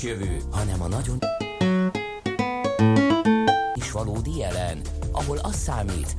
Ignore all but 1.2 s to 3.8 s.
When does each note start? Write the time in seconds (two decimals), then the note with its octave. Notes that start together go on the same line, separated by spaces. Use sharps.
1.22 E5
1.40 G#4
1.61 F#3
1.95 G#4
2.26 F#4
2.39 B3
2.64 C#5
2.79 A2
2.96 C#4
3.10 E4
3.25 A3
3.47 G5